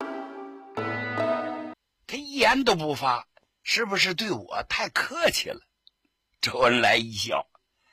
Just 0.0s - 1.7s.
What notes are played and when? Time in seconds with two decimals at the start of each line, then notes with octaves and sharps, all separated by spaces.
0.01 C#4 E4 G4
0.77 A2 B3 A4 D5
1.18 D#4 D#5 E5